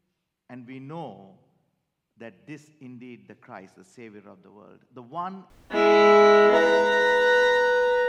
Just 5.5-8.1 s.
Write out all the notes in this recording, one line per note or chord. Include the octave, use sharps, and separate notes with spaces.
G#3 E4
B4 A#5